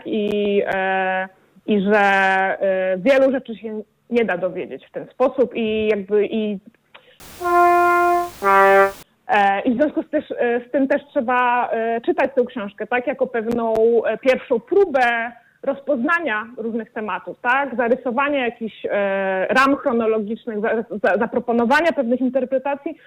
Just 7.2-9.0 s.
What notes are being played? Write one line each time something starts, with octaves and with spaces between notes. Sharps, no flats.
F4
G3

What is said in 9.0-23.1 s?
i w związku z, też, z tym też trzeba czytać tę książkę, tak? Jako pewną pierwszą próbę rozpoznania różnych tematów, tak? Zarysowania jakichś e, ram chronologicznych, za, za, zaproponowania pewnych interpretacji.